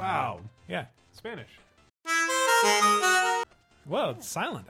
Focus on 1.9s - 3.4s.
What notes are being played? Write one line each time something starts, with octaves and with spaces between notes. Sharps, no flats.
E4
C5
A#4
G#3
D#6
F#4
A#4